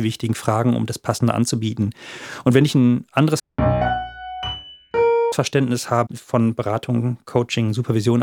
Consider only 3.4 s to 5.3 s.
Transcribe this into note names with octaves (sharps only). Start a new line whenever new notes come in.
B1
F#5
F#7
A#4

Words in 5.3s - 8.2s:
Verständnis habe von Beratung, Coaching, Supervision,